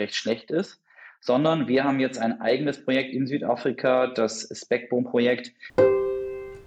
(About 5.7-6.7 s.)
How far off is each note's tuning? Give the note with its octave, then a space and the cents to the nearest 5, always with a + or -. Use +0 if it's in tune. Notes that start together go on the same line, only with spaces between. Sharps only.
G4 +0 C5 -20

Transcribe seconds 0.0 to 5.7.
recht schlecht ist. Sondern wir haben jetzt ein eigenes Projekt in Südafrika, das Speckboom-Projekt,